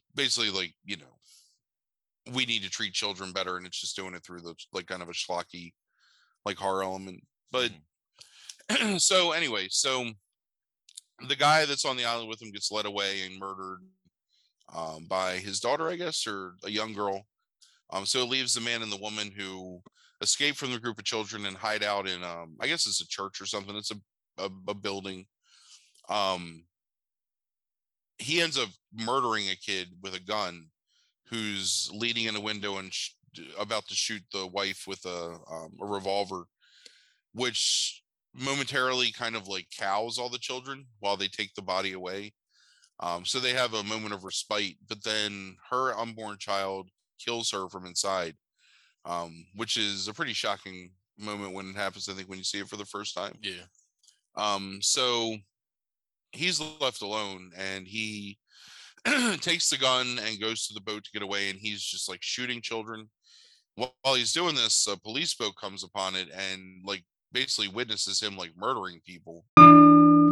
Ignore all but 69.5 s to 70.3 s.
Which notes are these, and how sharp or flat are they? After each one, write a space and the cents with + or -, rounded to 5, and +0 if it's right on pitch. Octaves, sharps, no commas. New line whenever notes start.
E3 +0 D4 +0 D#6 -45